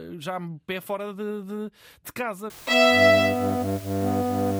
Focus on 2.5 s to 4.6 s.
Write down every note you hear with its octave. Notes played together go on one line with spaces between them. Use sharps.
B3 E5
G2
B3
G2
G2
G2
B3
G2